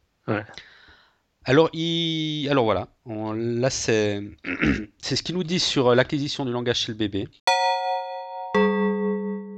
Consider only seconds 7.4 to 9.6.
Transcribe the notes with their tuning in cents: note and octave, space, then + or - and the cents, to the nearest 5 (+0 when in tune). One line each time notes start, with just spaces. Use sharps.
C#5 -45 F#5 +0 A#5 +0
G3 +0 G#4 +25